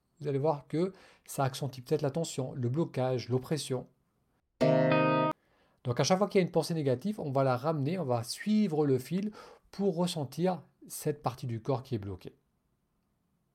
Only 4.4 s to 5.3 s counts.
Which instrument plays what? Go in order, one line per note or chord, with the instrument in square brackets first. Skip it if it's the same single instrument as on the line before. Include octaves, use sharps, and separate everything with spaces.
[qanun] C3 D#3 A#3
[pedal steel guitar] D#4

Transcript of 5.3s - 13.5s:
Donc à chaque fois qu'il y a une pensée négative, on va la ramener, on va suivre le fil pour ressentir cette partie du corps qui est bloquée.